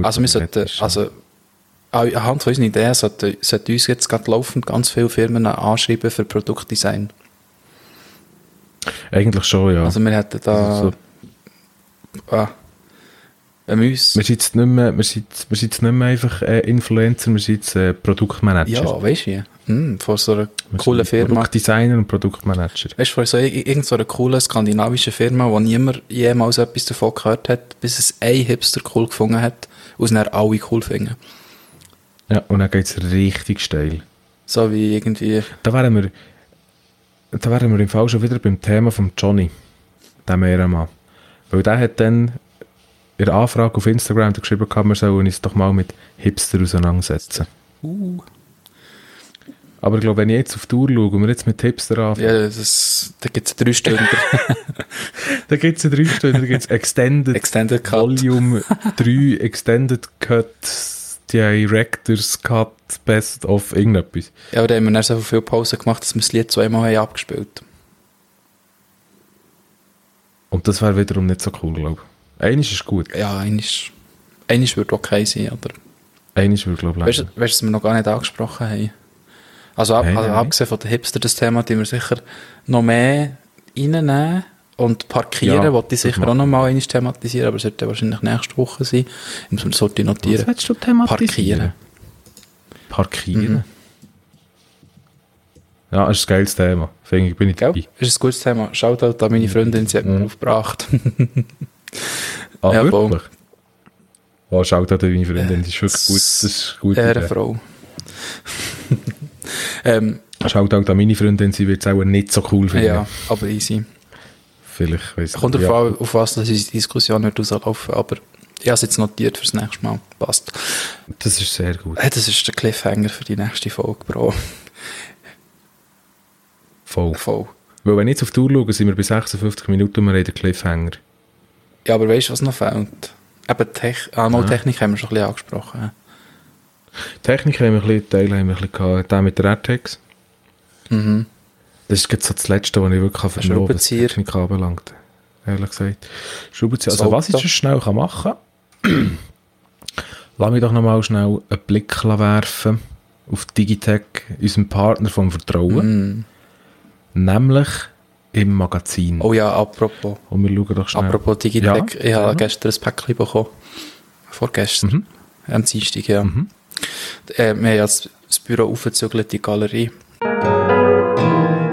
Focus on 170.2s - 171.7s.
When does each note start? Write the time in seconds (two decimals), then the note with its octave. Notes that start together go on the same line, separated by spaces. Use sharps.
170.22 G#3 A#3 A#4
170.41 G2 F#3 G#4
170.69 B3 B4 F5
170.97 F4
171.17 D#3 E3 A#3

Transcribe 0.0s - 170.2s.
Also wir sollten, also an- anhand von unseren Ideen sollten, sollten uns jetzt gerade laufend ganz viele Firmen anschreiben für Produktdesign. Eigentlich schon, ja. Also wir hätten da Also ah, wir uns, wir sind jetzt nicht mehr, wir sind, wir sind jetzt nicht mehr einfach äh, Influencer, wir sind jetzt äh, Produktmanager. ja, weißt du wie? Hm, von so einer Wir coolen Firma. Produktdesigner und Produktmanager. Weißt du, von so ir- irgend so einer coolen skandinavischen Firma, wo niemand jemals etwas davon gehört hat, bis es ein Hipster cool gefunden hat und es dann alle cool finden. Ja, und dann geht es richtig steil. So wie irgendwie, Da wären wir, da wären wir im Fall schon wieder beim Thema von Johnny, dem Ehrenmann. Weil der hat dann in der Anfrage auf Instagram geschrieben, gehabt, wir sollen uns doch mal mit Hipster auseinandersetzen. uh, Aber ich glaube, wenn ich jetzt auf die Tour schaue und wir jetzt mit Hipster anfangen, ja, das, da gibt es drei Stunden dann gibt es drei Stunden, da gibt es Extended Extended Cut. Volume 3, Extended Cut, Director's Cut, Best of irgendetwas. Ja, aber da haben wir dann so viel Pause gemacht, dass wir das Lied zweimal haben abgespielt Und das wäre wiederum nicht so cool, glaube ich. Eines ist gut, Ja, eines, eines würde okay sein, aber eines würde, glaube ich, weißt du, länger. weißt du, was wir noch gar nicht angesprochen haben? Also, ab, Nein, also nein. abgesehen von den Hipster, das Thema, die wir sicher noch mehr reinnehmen und parkieren, Ja, wollte ich das sicher auch noch mal einmal thematisieren, aber es ja wahrscheinlich nächste Woche sein. Ich muss mir das heute notieren. Was willst du thematisieren? Parkieren. Parkieren? Mhm. Ja, das ist ein geiles Thema. Finde ich, bin ich Gell? dabei. Ist ein gutes Thema. Schaut halt an meine Freundin, sie hat mir Mhm. aufgebracht. Ah, Ja, wirklich? Oh, schaut an deine Freundin, das ist wirklich gut. Das ist gut. Ehrenfrau. ähm, Schaut auch an meine Freundin, sie wird es auch nicht so cool finden. ja, aber easy. Vielleicht, weiss Kommt darauf an, auf was das unsere Diskussion wird rauslaufen, aber ich habe es jetzt notiert fürs nächste Mal. Passt. Das ist sehr gut. Das ist der Cliffhanger für die nächste Folge, Bro. Voll. Voll. Weil wenn ich jetzt auf die Uhr schaue, sind wir bei 56 Minuten und wir haben den Cliffhanger. Ja, aber weißt du, was noch fehlt? Eben Tech ah, mal Ja. Technik haben wir schon ein bisschen angesprochen. Technik haben wir ein bisschen, Teil haben wir ein bisschen gehabt, der mit der AirTags. Mhm. Das ist jetzt so das Letzte, was ich wirklich verstehen kann, was. Technik anbelangt. Ehrlich gesagt. Schraubenzieher. Also was ich schon schnell kann machen kann, lass mich doch noch mal schnell einen Blick werfen auf Digitech, unserem Partner vom Vertrauen, Mm. nämlich im Magazin. Oh ja, apropos. Und wir schauen doch schnell. Apropos Digitech, Ja, ich habe gestern ein Päckchen bekommen. Vorgestern. Mhm. Am Dienstag, ja. Mhm. Äh, wir haben ja das, Büro aufgezügelt, die Galerie.